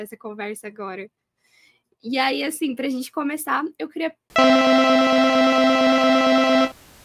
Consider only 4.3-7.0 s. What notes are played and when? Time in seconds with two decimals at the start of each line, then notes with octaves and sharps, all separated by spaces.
4.36 C4 E5